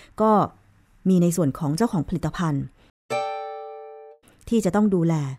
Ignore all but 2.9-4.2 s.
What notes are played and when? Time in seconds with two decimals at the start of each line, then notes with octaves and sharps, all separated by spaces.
3.10 A4 D5 G5